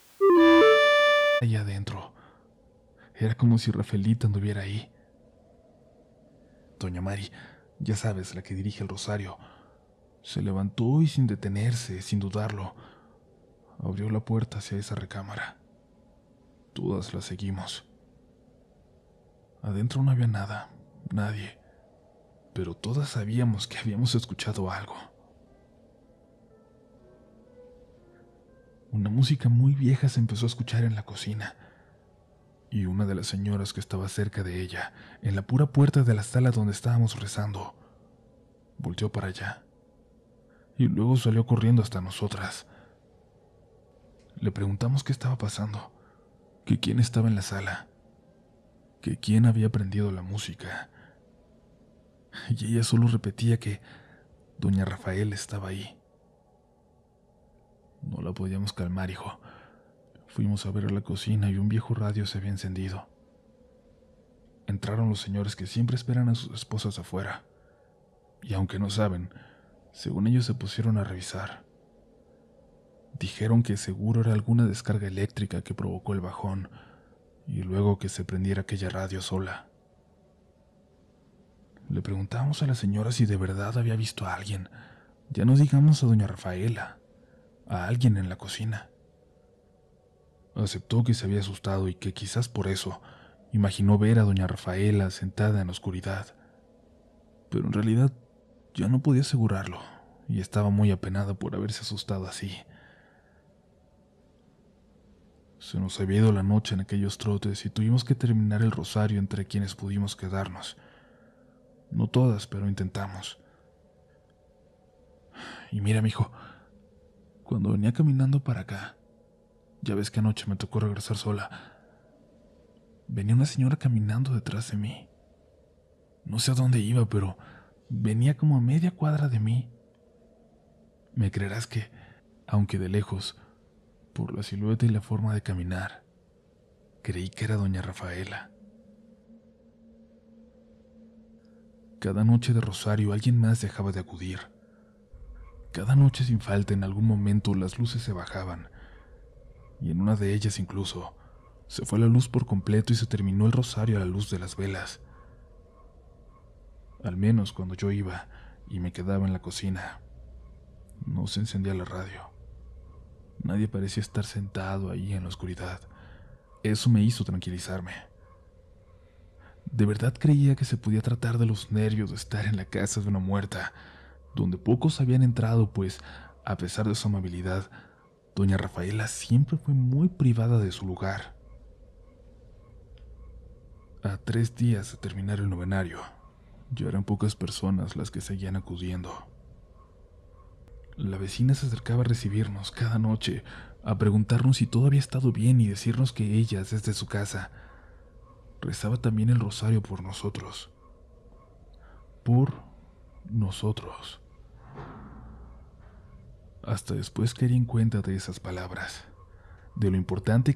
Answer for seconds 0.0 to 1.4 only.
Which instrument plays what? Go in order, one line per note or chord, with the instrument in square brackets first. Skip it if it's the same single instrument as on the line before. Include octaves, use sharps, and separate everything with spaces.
[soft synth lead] G4
F4
[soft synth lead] E4 [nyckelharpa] D5
[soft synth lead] A4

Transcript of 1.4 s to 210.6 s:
allá adentro. Era como si Rafaelita anduviera ahí. Doña Mari, ya sabes, la que dirige el rosario, se levantó y sin detenerse, sin dudarlo, abrió la puerta hacia esa recámara. Todas la seguimos. Adentro no había nada, nadie, pero todas sabíamos que habíamos escuchado algo. Una música muy vieja se empezó a escuchar en la cocina, y una de las señoras que estaba cerca de ella, en la pura puerta de la sala donde estábamos rezando, volteó para allá y luego salió corriendo hasta nosotras. Le preguntamos qué estaba pasando, que quién estaba en la sala, que quién había prendido la música. Y ella solo repetía que doña Rafael estaba ahí. No la podíamos calmar, hijo. Fuimos a ver a la cocina y un viejo radio se había encendido. Entraron los señores que siempre esperan a sus esposas afuera. Y aunque no saben, según ellos se pusieron a revisar. Dijeron que seguro era alguna descarga eléctrica que provocó el bajón y luego que se prendiera aquella radio sola. Le preguntamos a la señora si de verdad había visto a alguien, ya no digamos a doña Rafaela, a alguien en la cocina. Aceptó que se había asustado y que quizás por eso imaginó ver a doña Rafaela sentada en la oscuridad. Pero en realidad ya no podía asegurarlo y estaba muy apenada por haberse asustado así. Se nos había ido la noche en aquellos trotes y tuvimos que terminar el rosario entre quienes pudimos quedarnos. No todas, pero intentamos. Y mira, mijo, cuando venía caminando para acá, ya ves que anoche me tocó regresar sola. Venía una señora caminando detrás de mí. No sé a dónde iba, pero venía como a media cuadra de mí. Me creerás que, aunque de lejos, por la silueta y la forma de caminar, creí que era doña Rafaela. Cada noche de rosario alguien más dejaba de acudir. Cada noche sin falta en algún momento las luces se bajaban y en una de ellas incluso se fue la luz por completo y se terminó el rosario a la luz de las velas. Al menos cuando yo iba y me quedaba en la cocina, no se encendía la radio. Nadie parecía estar sentado ahí en la oscuridad. Eso me hizo tranquilizarme. De verdad creía que se podía tratar de los nervios de estar en la casa de una muerta, donde pocos habían entrado, pues, a pesar de su amabilidad, Doña Rafaela siempre fue muy privada de su lugar. A tres días de terminar el novenario, ya eran pocas personas las que seguían acudiendo. La vecina se acercaba a recibirnos cada noche, a preguntarnos si todo había estado bien y decirnos que ella, desde su casa, rezaba también el rosario por nosotros. Por nosotros. Hasta después caí en cuenta de esas palabras, de lo importante